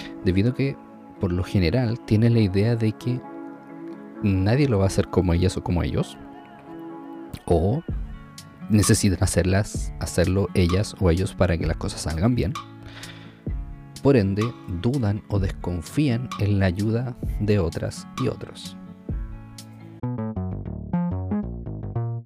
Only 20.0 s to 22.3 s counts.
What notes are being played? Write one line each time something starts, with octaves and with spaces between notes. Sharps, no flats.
B2
A2
F#2
G1
D1
F3
F#2
G#3
A#1
G#1
G1
A#2